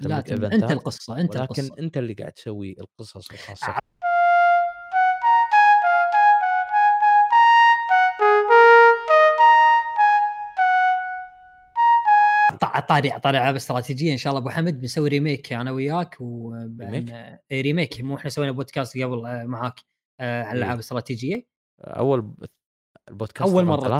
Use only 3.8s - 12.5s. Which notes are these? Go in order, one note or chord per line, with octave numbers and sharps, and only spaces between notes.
F5
F#5
A#5
G#5
F5
G#5
F#5
G#5
G#5
A#5
F#5
G#4
A#4
D#5
A#5
G#5
F#5
A#5
G#5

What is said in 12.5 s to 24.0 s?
عطاري عطاري العاب استراتيجية إن شاء الله أبو حمد بنسوي remake أنا وياك و remake؟ remake مو إحنا سوينا بودكاست قبل آه، معاك آه، عن الالعاب الاستراتيجيه أول البودكاست أول مرة